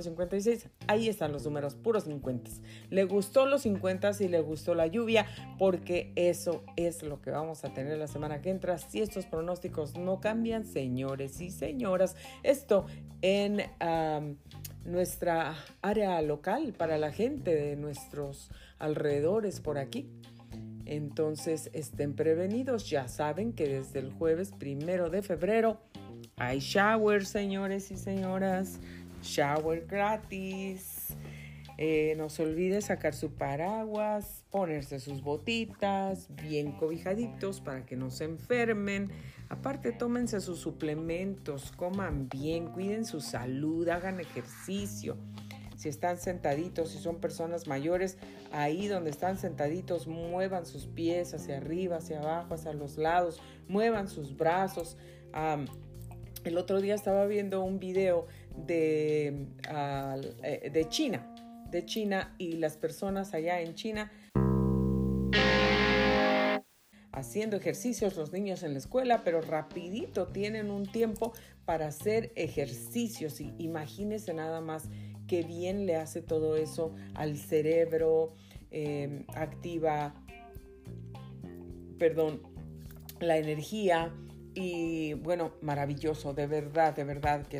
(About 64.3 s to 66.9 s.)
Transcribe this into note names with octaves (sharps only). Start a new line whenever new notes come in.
C2
G#3 C4